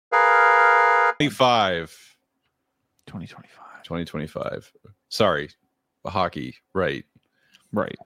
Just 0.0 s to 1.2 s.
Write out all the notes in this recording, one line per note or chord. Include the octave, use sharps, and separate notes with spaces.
G#4 A#4 B4 F5